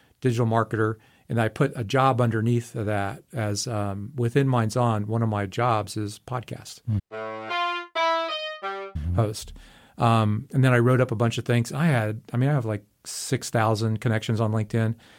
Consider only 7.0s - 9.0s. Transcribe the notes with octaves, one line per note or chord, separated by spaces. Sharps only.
A2
F4
E4
D#5
G3